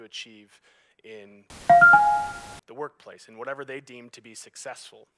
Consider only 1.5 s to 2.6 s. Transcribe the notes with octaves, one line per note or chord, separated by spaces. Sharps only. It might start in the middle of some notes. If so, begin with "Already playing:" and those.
F5
F6
G#5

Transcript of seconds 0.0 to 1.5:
achieve in